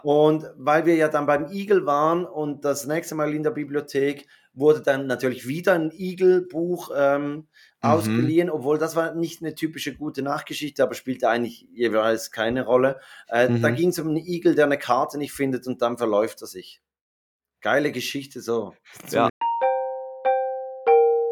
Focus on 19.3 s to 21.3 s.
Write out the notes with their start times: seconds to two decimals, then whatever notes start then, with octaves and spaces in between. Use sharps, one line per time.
19.41 A#5
19.62 C5 G5
20.25 C5 G5
20.87 A#4 G5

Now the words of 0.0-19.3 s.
Und weil wir ja dann beim Igel waren und das nächste Mal in der Bibliothek wurde dann natürlich wieder 'n Igel-Buch, ähm, Mhm. ausgeliehen, obwohl das war nicht 'ne typische Gute-Nacht-Geschichte, aber spielte eigentlich jeweils keine Rolle. Äh, da Mhm. ging's um 'n Igel, der 'ne Karte nicht findet und dann verläuft er sich. Geile Geschichte so zum Ja.